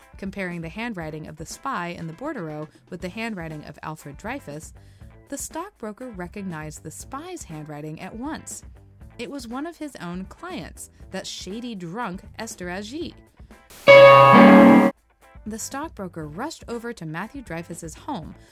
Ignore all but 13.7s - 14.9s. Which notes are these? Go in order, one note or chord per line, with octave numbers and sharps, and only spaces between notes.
C3 C#5
G3 A#3 C#4